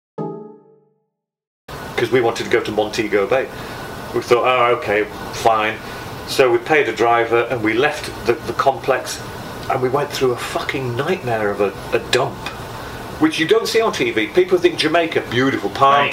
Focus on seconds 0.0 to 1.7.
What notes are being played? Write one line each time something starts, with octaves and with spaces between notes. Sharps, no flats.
D3 E3 G3 A3 G#4 A4